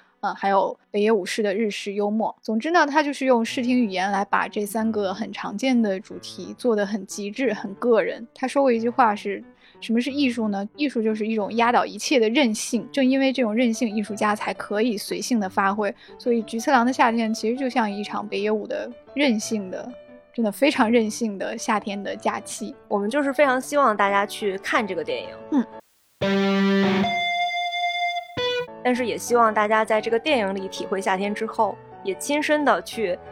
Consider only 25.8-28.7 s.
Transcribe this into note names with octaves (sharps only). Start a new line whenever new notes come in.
G3 D5
G3 F#4
F5
B4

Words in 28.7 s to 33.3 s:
但是也希望大家在这个电影里体会夏天之后，也亲身的去